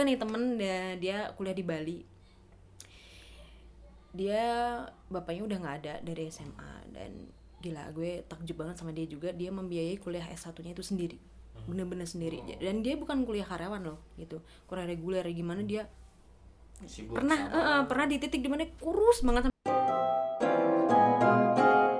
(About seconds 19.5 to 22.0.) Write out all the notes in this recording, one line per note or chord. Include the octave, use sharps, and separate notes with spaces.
F3 C4 G4
E5
D#3 E3 G3 C4 C#4 F4
A#2 G#3 B3 D#5 G#5
B2 G#3 F4 F5
A3 C4 F#4 G#4 D#5 F5